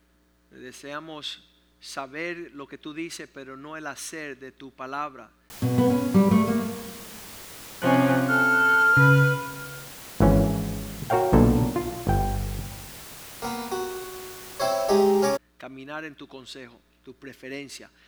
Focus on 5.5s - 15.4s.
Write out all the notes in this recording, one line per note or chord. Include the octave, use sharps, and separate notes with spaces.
B2
B3
C#4
G3
A3
A#3
C3 F3 C#4 F#6
A4 F6
C#3 B4
G#1 E3 C#4
F#4 A#4 C#5 F5 G5
B1 A#2 D3 A4
F4
G1 G5
A#3 B3
F#4
C4 E4 C5 C#5
G#3 D#4 G4
C#4 C#5 A#5 D6